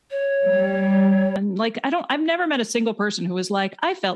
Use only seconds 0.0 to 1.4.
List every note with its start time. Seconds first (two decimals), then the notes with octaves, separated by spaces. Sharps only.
0.11 C#5
0.45 G3